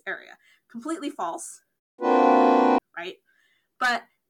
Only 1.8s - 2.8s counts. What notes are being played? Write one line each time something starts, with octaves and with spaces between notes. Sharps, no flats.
A#3 C4 D4 F4 F#4 B4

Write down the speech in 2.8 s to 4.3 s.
right? But